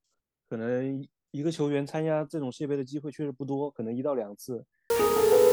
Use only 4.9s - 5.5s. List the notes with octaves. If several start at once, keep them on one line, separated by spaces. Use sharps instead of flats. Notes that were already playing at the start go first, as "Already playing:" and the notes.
Already playing: A#4
G#4
A4
B4